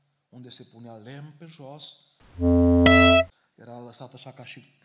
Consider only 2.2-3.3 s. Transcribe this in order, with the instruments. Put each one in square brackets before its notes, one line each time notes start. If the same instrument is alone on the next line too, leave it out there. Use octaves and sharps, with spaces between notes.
[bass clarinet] F2
[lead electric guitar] E5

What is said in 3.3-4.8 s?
era lăsat așa ca și